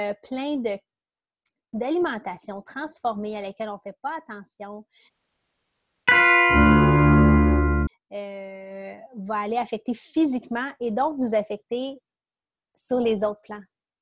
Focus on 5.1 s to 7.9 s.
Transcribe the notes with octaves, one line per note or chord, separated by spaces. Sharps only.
F4 B4
D2